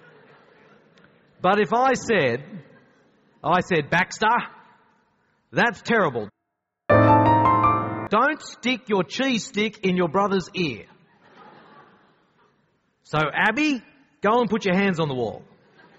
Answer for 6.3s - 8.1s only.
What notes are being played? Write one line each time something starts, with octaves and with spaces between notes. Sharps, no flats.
A2 A3 C4 D#4 D5
A5
A#5
C6
D6